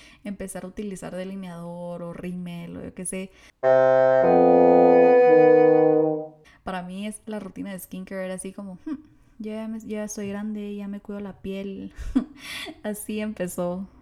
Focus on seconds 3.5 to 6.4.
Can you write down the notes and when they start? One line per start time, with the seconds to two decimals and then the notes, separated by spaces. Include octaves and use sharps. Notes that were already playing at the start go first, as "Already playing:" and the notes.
3.63 C3
4.23 F2 B3
5.28 D#3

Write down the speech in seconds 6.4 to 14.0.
Para mí es la rutina de skincare era así como, hmm, ya, ya soy grande, ya me cuido la piel. así empezó.